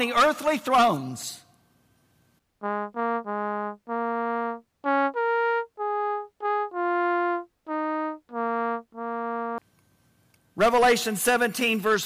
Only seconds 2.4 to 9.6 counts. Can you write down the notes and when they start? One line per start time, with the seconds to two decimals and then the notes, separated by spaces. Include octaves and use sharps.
2.63 G#3
2.96 A#3
3.27 G#3
3.90 A#3
4.85 C#4
5.16 A#4
5.79 G#4
6.42 G#4
6.74 F4
7.69 D#4
8.32 A#3
8.95 A#3